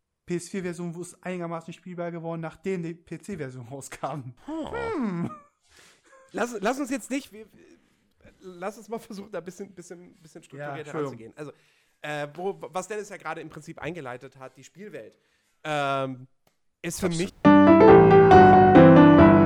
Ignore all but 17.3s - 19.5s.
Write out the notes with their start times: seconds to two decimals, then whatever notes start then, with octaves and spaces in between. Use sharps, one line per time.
17.45 G2 D4
17.67 E4
17.80 A4
17.88 A1 G4
18.11 G4
18.31 G1 F#4
18.53 F#4
18.75 E3 C4
18.96 D4
19.18 G1 E4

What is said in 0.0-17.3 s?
PS4-Version ist einigermaßen spielbar geworden, nachdem die PC-Version rauskam. Oh. Hm. Lass, lass, uns jetzt nicht, wir, lass uns mal versuchen, da ein bisschen, bisschen, bisschen strukturiert ja, heranzugehen. Also, äh, wo, was Dennis ja gerade im Prinzip eingeleitet hat, die Spielwelt, ähm, ist für Absolut.